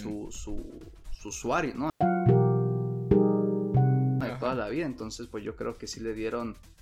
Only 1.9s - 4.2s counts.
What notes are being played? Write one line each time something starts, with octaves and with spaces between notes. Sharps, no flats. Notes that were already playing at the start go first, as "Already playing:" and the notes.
F#3 F4 F5 F#5
B2 E3 F#3 G4 A#4
F3 G3 D#4 G4 G#4 A#4
C3 F#5